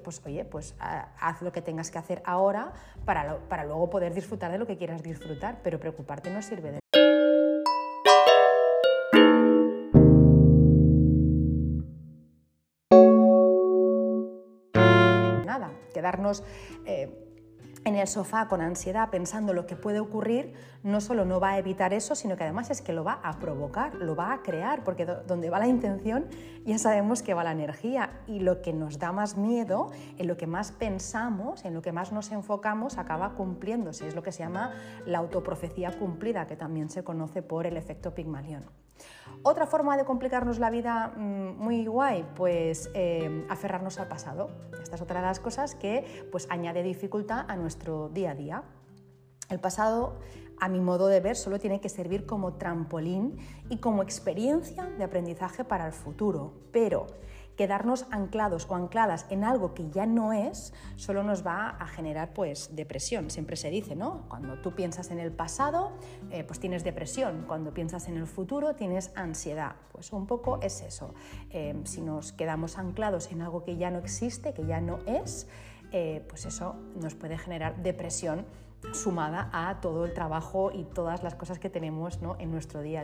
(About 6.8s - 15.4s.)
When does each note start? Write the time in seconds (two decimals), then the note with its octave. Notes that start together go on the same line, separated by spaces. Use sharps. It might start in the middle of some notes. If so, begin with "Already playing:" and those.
6.94 D#4 C5 D5
7.66 B5
8.05 G#4 D5 F#5 B5 C6 D6
8.27 B4 D#5 E5
8.84 C5
9.13 A#3 D#4 E4 G#4 B4
9.94 D#2 C3 D#3
12.91 A3 F#4 C#5
14.75 A2 F#3 F4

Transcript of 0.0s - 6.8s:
Pues oye, pues haz lo que tengas que hacer ahora para, para luego poder disfrutar de lo que quieras disfrutar, pero preocuparte no sirve de